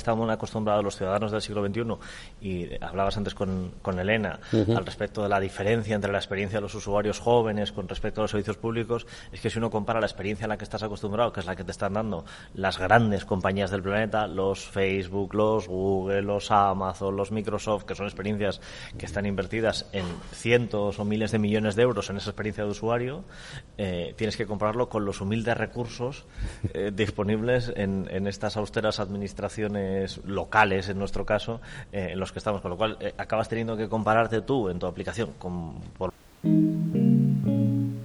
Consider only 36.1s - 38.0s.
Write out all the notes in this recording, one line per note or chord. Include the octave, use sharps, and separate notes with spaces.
E3 G#3 D#4
C#3 G3 A#3
A#2 G#3 C#4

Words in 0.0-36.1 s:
estamos acostumbrados los ciudadanos del siglo XXI, y hablabas antes con, con Elena al respecto de la diferencia entre la experiencia de los usuarios jóvenes con respecto a los servicios públicos, es que si uno compara la experiencia a la que estás acostumbrado, que es la que te están dando las grandes compañías del planeta, los Facebook, los Google, los Amazon, los Microsoft, que son experiencias que están invertidas en cientos o miles de millones de euros en esa experiencia de usuario, eh, tienes que comprarlo con los humildes recursos eh, disponibles en, estas austeras administraciones locales, en nuestro caso, eh, en los que estamos. Con lo cual, acabas teniendo que compararte tú en tu aplicación, con, por